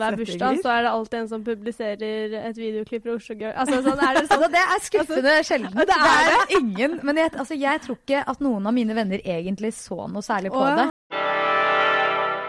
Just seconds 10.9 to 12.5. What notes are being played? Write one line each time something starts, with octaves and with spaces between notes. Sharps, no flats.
C3 E3 G3 G#3 D4 A4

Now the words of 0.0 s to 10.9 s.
hver bursdag, så er det alltid en som publiserer et videoklipp fra Oslo Girl? Altså sånn, er det sånn? Altså, det er skuffende sjelden. Det er det. ingen Men jeg, altså, jeg tror ikke at noen av mine venner egentlig så noe særlig på Åh, det.